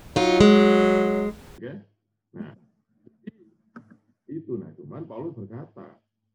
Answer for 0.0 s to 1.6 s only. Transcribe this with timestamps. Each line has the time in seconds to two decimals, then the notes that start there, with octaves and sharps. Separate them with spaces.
0.16 F#3 D#4 F4
0.41 G#3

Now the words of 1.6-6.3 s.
Okay? Nah, itu nah cuman Paulus berkata,